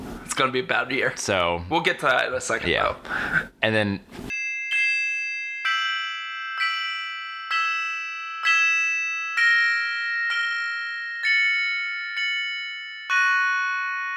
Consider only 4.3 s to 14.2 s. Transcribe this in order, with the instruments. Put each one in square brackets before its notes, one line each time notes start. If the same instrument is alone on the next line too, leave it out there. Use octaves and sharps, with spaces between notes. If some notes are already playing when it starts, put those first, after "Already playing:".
Already playing: [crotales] G#6 C7 E7
G#6 C7 E7 G7
E6 G6 B6 D7 F#7
E6 G6 B6 D7 F#7
E6 G#6 B6 E7 G7
E6 G#6 B6 E7 G7
F6 A#6 D7 G7
F6 A#6 D7 G7
A6 C#7 F#7
A6 C#7 F#7
C#6 F#6 A#6 D#7 F#7